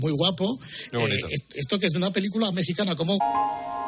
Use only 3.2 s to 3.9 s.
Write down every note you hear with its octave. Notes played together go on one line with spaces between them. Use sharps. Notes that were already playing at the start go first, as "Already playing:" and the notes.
Already playing: F5 G#5 A#5
G#5 C6